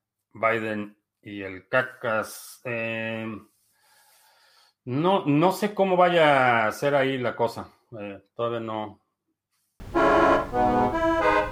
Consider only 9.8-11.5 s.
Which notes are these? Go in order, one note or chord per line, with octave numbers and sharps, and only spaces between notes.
D3 G3 G#3 C#4 E4 F4
G#2 B2 B3
E4
D#4 G#4 B4 C5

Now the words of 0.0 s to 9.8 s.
Biden y el CACAS? No, no sé cómo vaya a ser ahí la cosa. Eh, todavía no.